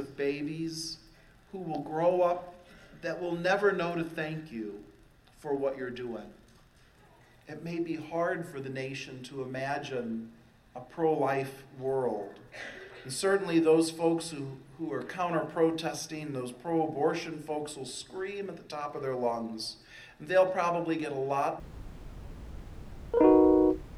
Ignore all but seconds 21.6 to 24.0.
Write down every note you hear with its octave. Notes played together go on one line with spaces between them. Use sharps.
D#4 F#4 A#4 B4